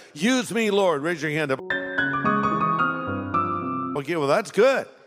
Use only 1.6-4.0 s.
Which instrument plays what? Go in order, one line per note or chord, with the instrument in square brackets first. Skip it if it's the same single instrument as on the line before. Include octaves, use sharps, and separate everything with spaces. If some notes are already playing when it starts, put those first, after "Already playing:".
Already playing: [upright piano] F#3
C#4 G6 A6
C#3 F#6 G#6
D6
G#3 C#6 D#6
C#6 D#6
E3
C#6 D#6
C4 D#6 F6
G2
F3 D6 E6
C3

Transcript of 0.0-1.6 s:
Use me, Lord. Raise your hand up.